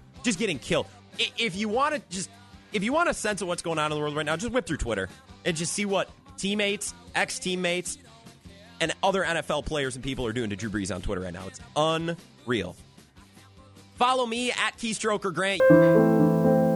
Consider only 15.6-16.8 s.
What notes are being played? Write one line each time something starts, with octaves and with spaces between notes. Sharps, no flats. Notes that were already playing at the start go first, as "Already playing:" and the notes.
Already playing: C5
E3
A3 C4
E3
A3 C4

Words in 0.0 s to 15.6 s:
Just getting killed. If you want to just if you want a sense of what's going on in the world right now, just whip through Twitter and just see what teammates, ex teammates, and other NFL players and people are doing to Drew Brees on Twitter right now. It's unreal. Follow me at Keystroker Grant.